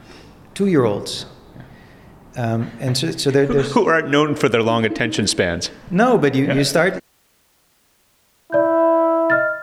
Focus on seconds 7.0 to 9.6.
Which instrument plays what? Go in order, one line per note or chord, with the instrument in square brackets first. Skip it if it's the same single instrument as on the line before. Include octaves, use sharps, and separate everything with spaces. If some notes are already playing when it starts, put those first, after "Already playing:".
[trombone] E4 [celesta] D5 G6
[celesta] D#5 F6 A6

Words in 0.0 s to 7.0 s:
Two year olds. Um, and so, so there, there's who aren't known for their long attention spans. No, but you, you start